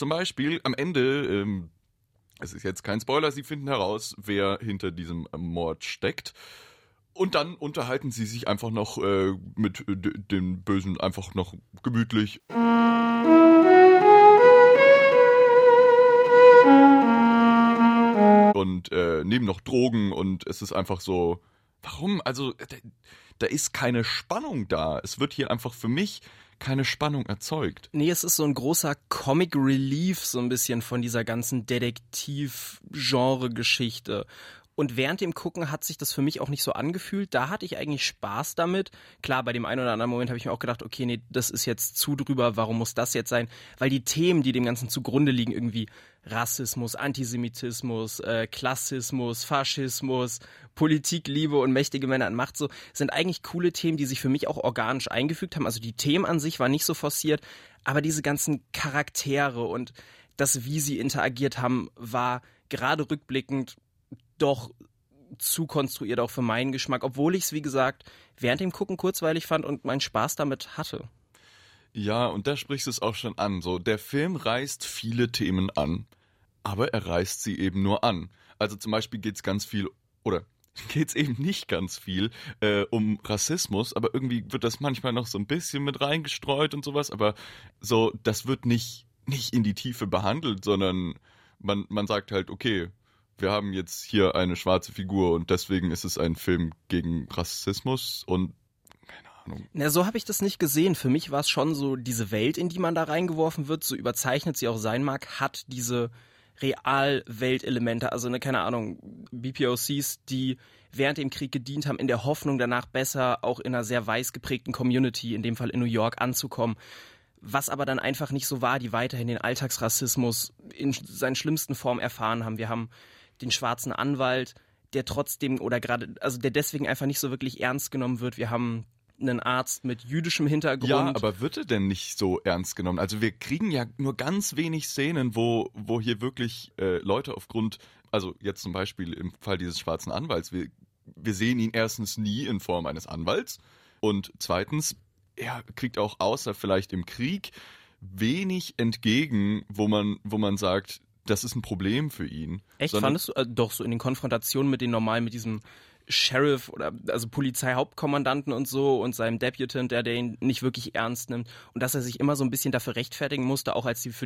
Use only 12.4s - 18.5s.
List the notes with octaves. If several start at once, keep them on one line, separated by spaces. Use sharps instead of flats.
A#3
E4
F#4
G#4
B4
C#5
B4
B4
C#4
A#3
A#3
G#3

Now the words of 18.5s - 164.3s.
und äh, nehmen noch Drogen und es ist einfach so, warum? Also, da, da ist keine Spannung da. Es wird hier einfach für mich keine Spannung erzeugt. Nee, es ist so ein großer Comic Relief, so ein bisschen von dieser ganzen Detektiv-Genre-Geschichte. Und während dem Gucken hat sich das für mich auch nicht so angefühlt. Da hatte ich eigentlich Spaß damit. Klar, bei dem einen oder anderen Moment habe ich mir auch gedacht, okay, nee, das ist jetzt zu drüber, warum muss das jetzt sein? Weil die Themen, die dem Ganzen zugrunde liegen, irgendwie Rassismus, Antisemitismus, äh, Klassismus, Faschismus, Politik, Liebe und mächtige Männer an Macht, so, sind eigentlich coole Themen, die sich für mich auch organisch eingefügt haben. Also die Themen an sich waren nicht so forciert, aber diese ganzen Charaktere und das, wie sie interagiert haben, war gerade rückblickend doch zu konstruiert auch für meinen Geschmack, obwohl ich es, wie gesagt, während dem Gucken kurzweilig fand und meinen Spaß damit hatte. Ja, und da sprichst du es auch schon an. So, der Film reißt viele Themen an, aber er reißt sie eben nur an. Also zum Beispiel geht's ganz viel, oder geht's eben nicht ganz viel äh, um Rassismus, aber irgendwie wird das manchmal noch so ein bisschen mit reingestreut und sowas, aber so, das wird nicht, nicht in die Tiefe behandelt, sondern man, man sagt halt, okay, wir haben jetzt hier eine schwarze Figur und deswegen ist es ein Film gegen Rassismus und keine Ahnung. Na, so habe ich das nicht gesehen. Für mich war es schon so, diese Welt, in die man da reingeworfen wird, so überzeichnet sie auch sein mag, hat diese Realweltelemente, also ne, keine Ahnung, BPOCs, die während dem Krieg gedient haben, in der Hoffnung danach besser auch in einer sehr weiß geprägten Community, in dem Fall in New York, anzukommen. Was aber dann einfach nicht so war, die weiterhin den Alltagsrassismus in seinen schlimmsten Formen erfahren haben. Wir haben den schwarzen Anwalt, der trotzdem oder gerade, also der deswegen einfach nicht so wirklich ernst genommen wird. Wir haben einen Arzt mit jüdischem Hintergrund. Ja, aber wird er denn nicht so ernst genommen? Also wir kriegen ja nur ganz wenig Szenen, wo, wo hier wirklich äh, Leute aufgrund, also jetzt zum Beispiel im Fall dieses schwarzen Anwalts, wir, wir sehen ihn erstens nie in Form eines Anwalts und zweitens, er kriegt auch außer vielleicht im Krieg wenig entgegen, wo man, wo man sagt, das ist ein Problem für ihn. Echt? Sondern, Fandest du äh, doch so in den Konfrontationen mit den normalen, mit diesem Sheriff oder also Polizeihauptkommandanten und so und seinem Deputant, der den nicht wirklich ernst nimmt und dass er sich immer so ein bisschen dafür rechtfertigen musste, auch als sie für